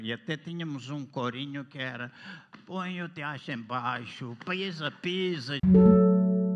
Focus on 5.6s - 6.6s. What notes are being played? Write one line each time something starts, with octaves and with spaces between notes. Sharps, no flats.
F#3
A4
A3